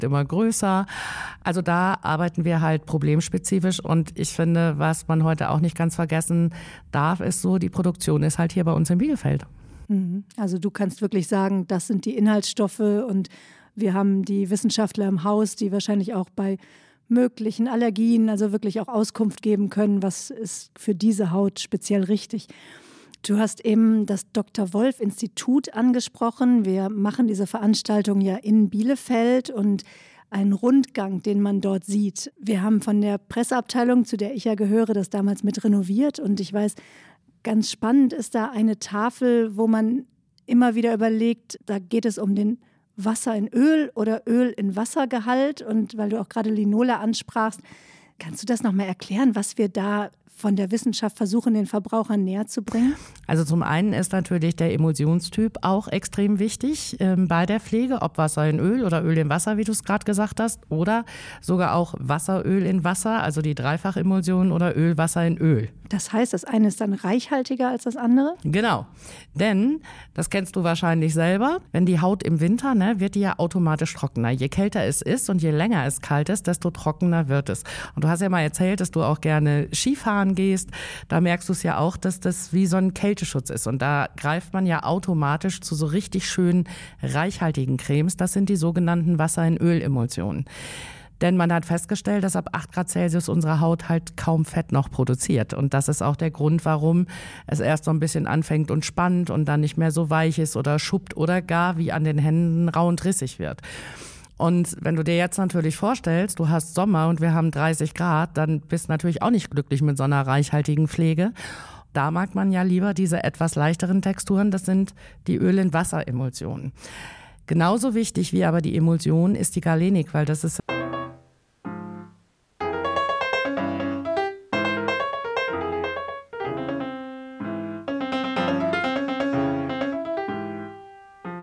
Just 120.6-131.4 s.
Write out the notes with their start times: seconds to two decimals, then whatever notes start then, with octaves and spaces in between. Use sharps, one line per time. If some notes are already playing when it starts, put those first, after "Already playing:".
120.68 E2 C3 E3 C5
120.80 C#5
120.93 C#5
121.65 G#2 F3
122.60 F2 E3 G#4
122.73 A#4
122.85 C#5
122.96 C#5
123.09 C#5
123.21 C5
123.33 C5
123.45 C#4
123.57 G2 E3 C#4
123.80 C#4
124.05 E4
124.17 G4
124.53 G#2 E3 C5
124.65 C5
124.77 A#4
124.88 C5
125.00 C#5
125.13 C#5
125.24 A#4
125.37 C5
125.48 F2 E3 A#4
125.61 G#4
125.72 G#4
125.84 C5
125.96 C#5
126.08 C#5
126.33 A#4
126.40 G4
126.44 E2 C#3 E3 G#4
126.57 C4
126.68 C#4
126.80 C4
127.40 G#2 E3
127.88 C#4
128.01 C4
128.12 C4
128.24 C4
128.36 G2 F3 C4
128.48 C#4
128.60 E4
128.73 F4
128.84 C4
128.96 C#4
129.08 C4
129.20 C#4
129.33 F2 C#3 E3
129.69 C4
129.81 C#4
129.92 E4
130.05 E4
130.17 G4
130.28 G#2 E3 G4
131.25 F3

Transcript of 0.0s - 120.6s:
immer größer. Also da arbeiten wir halt problemspezifisch und ich finde, was man heute auch nicht ganz vergessen darf, ist so, die Produktion ist halt hier bei uns in Bielefeld. Mhm. Also du kannst wirklich sagen, das sind die Inhaltsstoffe und wir haben die Wissenschaftler im Haus, die wahrscheinlich auch bei möglichen Allergien, also wirklich auch Auskunft geben können, was ist für diese Haut speziell richtig. Du hast eben das Dr. Wolf Institut angesprochen. Wir machen diese Veranstaltung ja in Bielefeld und einen Rundgang, den man dort sieht. Wir haben von der Presseabteilung, zu der ich ja gehöre, das damals mit renoviert und ich weiß, ganz spannend ist da eine Tafel, wo man immer wieder überlegt, da geht es um den Wasser in Öl oder Öl in Wassergehalt und weil du auch gerade Linola ansprachst, kannst du das noch mal erklären, was wir da von der Wissenschaft versuchen, den Verbrauchern näher zu bringen? Also zum einen ist natürlich der Emulsionstyp auch extrem wichtig ähm, bei der Pflege, ob Wasser in Öl oder Öl in Wasser, wie du es gerade gesagt hast, oder sogar auch Wasseröl in Wasser, also die Dreifachemulsion oder Ölwasser in Öl. Das heißt, das eine ist dann reichhaltiger als das andere? Genau, denn das kennst du wahrscheinlich selber, wenn die Haut im Winter, ne, wird die ja automatisch trockener. Je kälter es ist und je länger es kalt ist, desto trockener wird es. Und du hast ja mal erzählt, dass du auch gerne Skifahren Skifahren gehst, da merkst du es ja auch, dass das wie so ein Kälteschutz ist. Und da greift man ja automatisch zu so richtig schönen, reichhaltigen Cremes. Das sind die sogenannten Wasser- in Ölemulsionen. Denn man hat festgestellt, dass ab 8 Grad Celsius unsere Haut halt kaum Fett noch produziert. Und das ist auch der Grund, warum es erst so ein bisschen anfängt und spannt und dann nicht mehr so weich ist oder schuppt oder gar wie an den Händen rau und rissig wird. Und wenn du dir jetzt natürlich vorstellst, du hast Sommer und wir haben 30 Grad, dann bist du natürlich auch nicht glücklich mit so einer reichhaltigen Pflege. Da mag man ja lieber diese etwas leichteren Texturen, das sind die Öl- in Wasseremulsionen. Genauso wichtig wie aber die Emulsion ist die Galenik, weil das ist